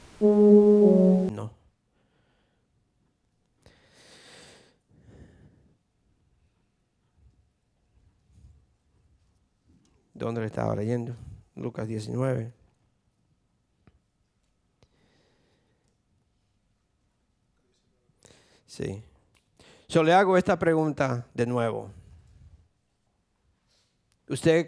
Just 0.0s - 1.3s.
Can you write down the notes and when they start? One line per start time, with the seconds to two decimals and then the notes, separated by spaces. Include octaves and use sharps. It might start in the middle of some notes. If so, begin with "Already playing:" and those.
0.22 G#3
0.52 G#3
0.83 F#3